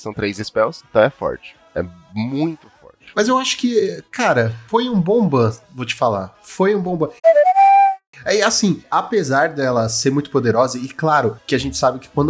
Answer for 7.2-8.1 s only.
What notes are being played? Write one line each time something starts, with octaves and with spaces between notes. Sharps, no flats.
E5
D5
F#5
G5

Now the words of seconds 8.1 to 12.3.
É assim, apesar dela ser muito poderosa, e claro que a gente sabe que quando